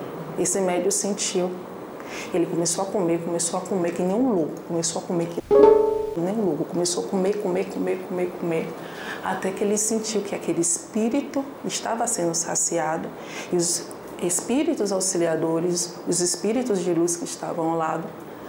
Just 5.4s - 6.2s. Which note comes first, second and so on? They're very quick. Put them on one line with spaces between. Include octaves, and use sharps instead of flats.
G#4 C#5 D4 A4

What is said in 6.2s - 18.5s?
nem um louco, começou a comer, comer, comer, comer, comer, até que ele sentiu que aquele espírito estava sendo saciado e os espíritos auxiliadores, os espíritos de luz que estavam ao lado,